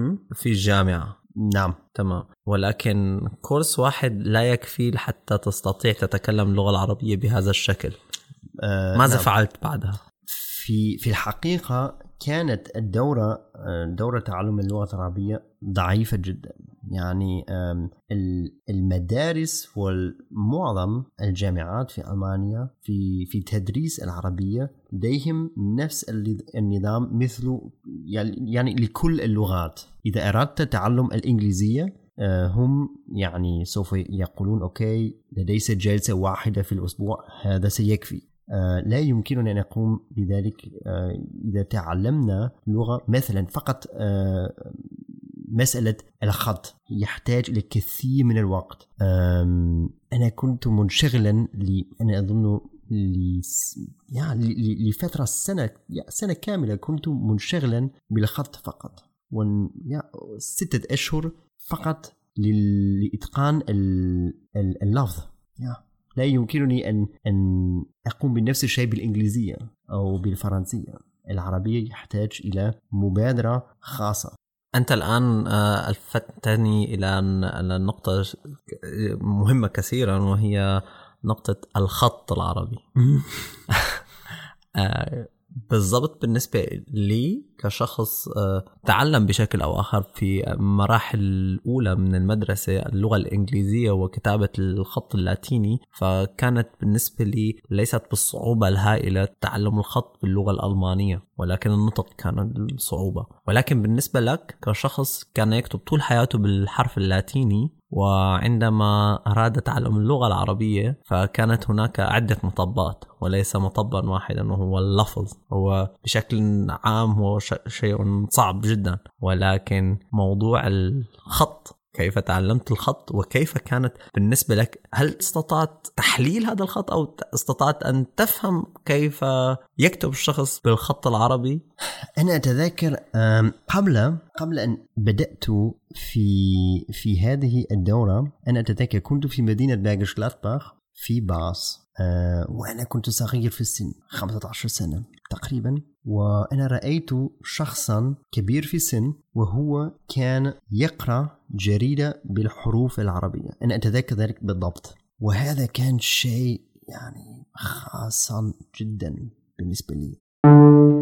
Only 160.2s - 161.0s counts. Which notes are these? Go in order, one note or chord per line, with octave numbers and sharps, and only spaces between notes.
D3